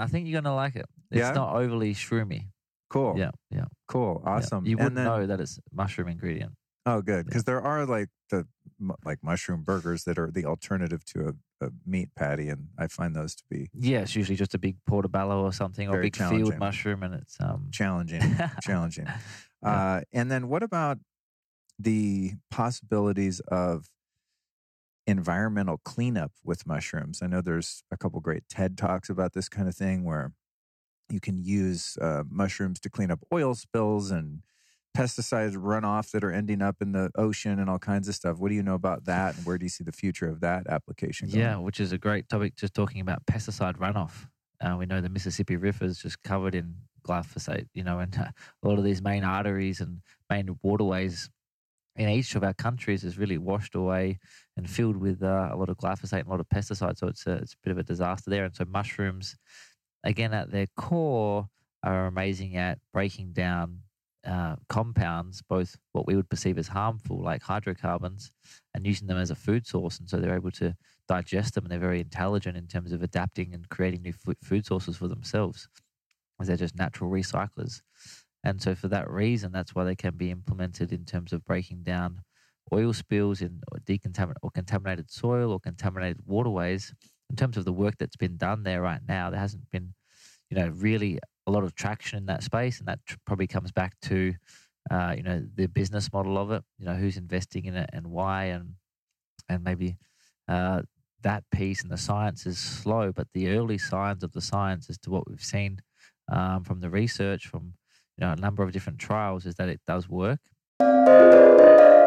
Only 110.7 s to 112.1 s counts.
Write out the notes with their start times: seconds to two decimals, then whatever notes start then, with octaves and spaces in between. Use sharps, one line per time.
110.80 C4 D5 F5
111.06 C5 D#5
111.20 F4 G#4
111.32 B4 D5
111.58 D4 C5 D#5
111.78 D5 F5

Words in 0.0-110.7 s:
I think you're going to like it. It's Yeah? not overly shroomy. Cool. Yeah. Yeah. Cool. yeah. Awesome. You wouldn't then- know that it's mushroom ingredient. Oh, good. Because there are like the like mushroom burgers that are the alternative to a, a meat patty, and I find those to be Yeah, it's usually just a big portobello or something, or a big field mushroom, and it's um. challenging. challenging. Uh, and then what about the possibilities of environmental cleanup with mushrooms? I know there's a couple great TED talks about this kind of thing where you can use uh, mushrooms to clean up oil spills and pesticide runoff that are ending up in the ocean and all kinds of stuff. What do you know about that, and where do you see the future of that application? Going? Yeah, which is a great topic. Just talking about pesticide runoff. Uh, we know the Mississippi River is just covered in glyphosate. You know, and uh, a lot of these main arteries and main waterways in each of our countries is really washed away and filled with uh, a lot of glyphosate and a lot of pesticides. So it's a, it's a bit of a disaster there. And so mushrooms, again, at their core, are amazing at breaking down uh, compounds, both what we would perceive as harmful, like hydrocarbons, and using them as a food source. And so they're able to digest them and they're very intelligent in terms of adapting and creating new food sources for themselves as they're just natural recyclers. And so, for that reason, that's why they can be implemented in terms of breaking down oil spills in or decontaminated or contaminated soil or contaminated waterways. In terms of the work that's been done there right now, there hasn't been, you know, really a lot of traction in that space, and that tr- probably comes back to, uh, you know, the business model of it. You know, who's investing in it and why, and and maybe uh, that piece and the science is slow, but the early signs of the science as to what we've seen um, from the research from you know a number of different trials is that it does work.